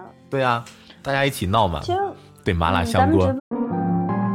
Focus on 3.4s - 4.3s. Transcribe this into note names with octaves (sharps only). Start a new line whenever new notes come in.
A#3 B3 C#4 A#4
G#2 F3 C#4 G5
A#2 G3 G#5 C6